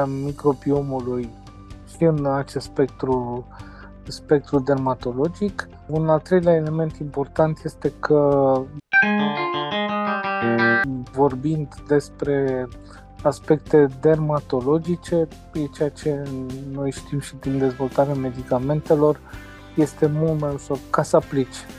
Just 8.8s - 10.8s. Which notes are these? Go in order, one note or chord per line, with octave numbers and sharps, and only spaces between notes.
G5
G#3 G#5
D3
F4
D3
G#3
G#3
G3
G3
A#2
G3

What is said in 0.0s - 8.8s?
microbiomului și în acest spectru, spectru dermatologic. Un al treilea element important este că